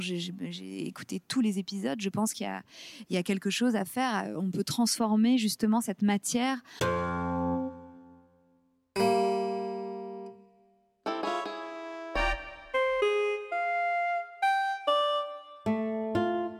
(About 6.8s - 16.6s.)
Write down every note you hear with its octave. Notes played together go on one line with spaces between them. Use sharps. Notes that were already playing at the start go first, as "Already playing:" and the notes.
F2
G3 A#3
C4 E4 G4 A4
F4 G#4 C#5 E5 B5
E4 G#4
D#1 F4 C#5 D5 G5 A#5
C5
G#4
F5
G5
D5
A3
F4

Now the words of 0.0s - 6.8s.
j'ai écouté tous les épisodes, je pense qu'il y y a quelque chose à faire, on peut transformer justement cette matière